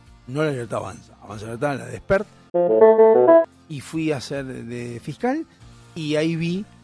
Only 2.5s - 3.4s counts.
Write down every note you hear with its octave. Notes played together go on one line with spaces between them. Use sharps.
F3
A2
A3
A3
B2
E4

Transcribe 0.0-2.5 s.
no la Libertad Avanza, Avanza Libertad, la de Despert,